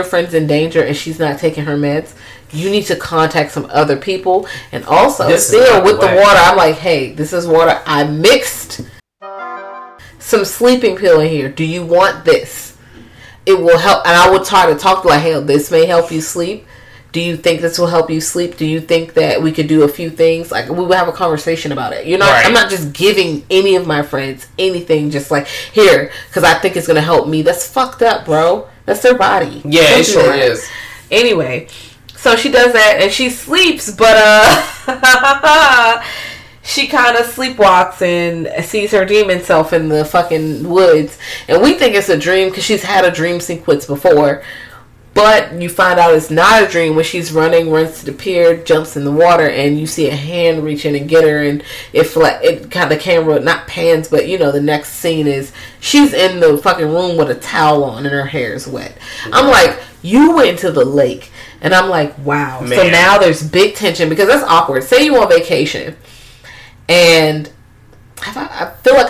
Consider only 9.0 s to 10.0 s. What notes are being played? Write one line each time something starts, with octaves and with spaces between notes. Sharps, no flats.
G3 D#5
B3 F4 F5
G3 G5
B3 F4 G5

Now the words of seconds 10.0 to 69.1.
some sleeping pill in here. Do you want this? It will help. And I would try to talk to like, hey, this may help you sleep. Do you think this will help you sleep? Do you think that we could do a few things? Like we would have a conversation about it. You're not. Right. I'm not just giving any of my friends anything. Just like here, because I think it's gonna help me. That's fucked up, bro. That's their body. Yeah, Don't it sure that. is. Anyway, so she does that and she sleeps, but uh, she kind of sleepwalks and sees her demon self in the fucking woods, and we think it's a dream because she's had a dream sequence before. But you find out it's not a dream when she's running, runs to the pier, jumps in the water, and you see a hand reach in and get her, and it fla- it kind of camera not pans, but you know the next scene is she's in the fucking room with a towel on and her hair is wet. I'm like, you went to the lake, and I'm like, wow. So now there's big tension because that's awkward. Say you on vacation, and have I, I feel like